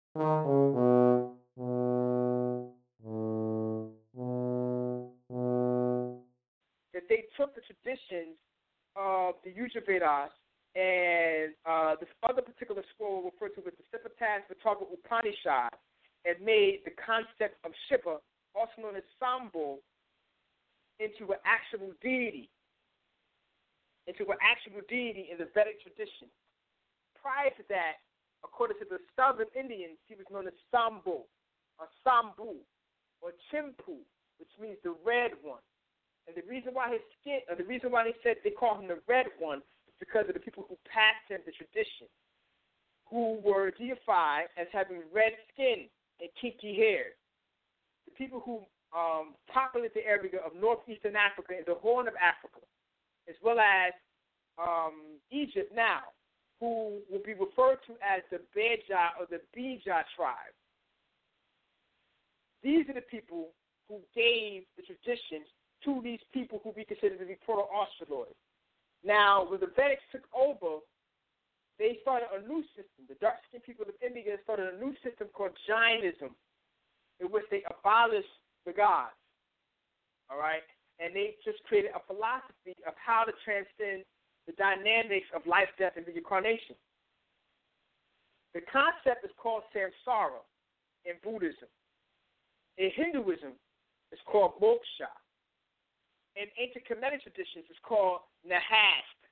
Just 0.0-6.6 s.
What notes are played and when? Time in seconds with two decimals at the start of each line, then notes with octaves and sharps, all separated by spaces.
0.15 D#3
0.45 C#3
0.73 B2
1.59 B2
3.02 A2
4.16 B2
5.31 B2